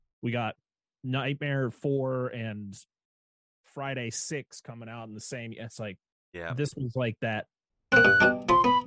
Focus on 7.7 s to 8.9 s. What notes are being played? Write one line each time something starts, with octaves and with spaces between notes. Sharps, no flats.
A#3 C4 F#6
G2
B2 G3 D4
F3 B5 C6 D#6
B3 B5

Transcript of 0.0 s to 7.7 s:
we got Nightmare Four and Friday Six coming out in the same. It's like Yeah. this was like that